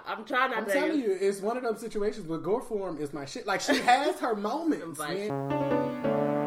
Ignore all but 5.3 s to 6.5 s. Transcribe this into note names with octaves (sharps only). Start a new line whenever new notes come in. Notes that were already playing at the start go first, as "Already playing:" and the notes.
Already playing: C#3
D4
C#4
B3 D4
D3 A3 C#4